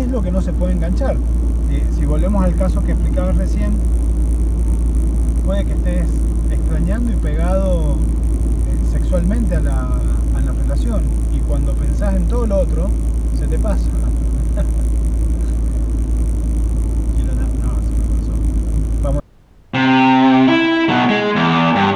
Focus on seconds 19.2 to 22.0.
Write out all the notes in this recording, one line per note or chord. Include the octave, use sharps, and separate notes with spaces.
C3
E4
B2 F#3
G#3
E2
G2